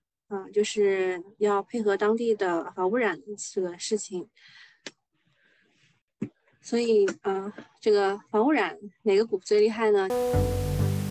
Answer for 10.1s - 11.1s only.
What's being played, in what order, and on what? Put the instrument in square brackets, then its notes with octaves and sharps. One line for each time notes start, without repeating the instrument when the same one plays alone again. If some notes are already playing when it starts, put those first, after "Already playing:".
Already playing: [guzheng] B3
[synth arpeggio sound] G1 F#2 D3
G2 D3 G3